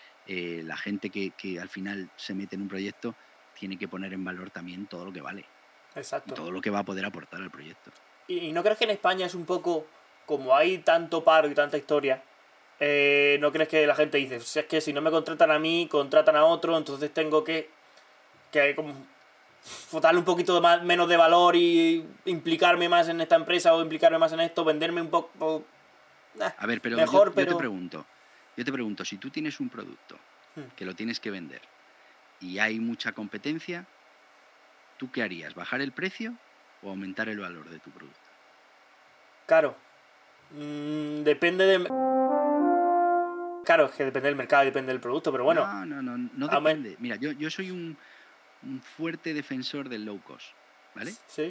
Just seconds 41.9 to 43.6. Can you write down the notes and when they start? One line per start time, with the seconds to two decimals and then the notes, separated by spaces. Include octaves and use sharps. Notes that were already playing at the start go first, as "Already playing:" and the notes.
Already playing: C4
42.28 D4
42.60 F4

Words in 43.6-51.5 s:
Claro, es que depende del mercado, depende del producto, pero bueno. No, no, no, no depende. Mira, yo, yo soy un, un, fuerte defensor del low cost, ¿vale? Sí.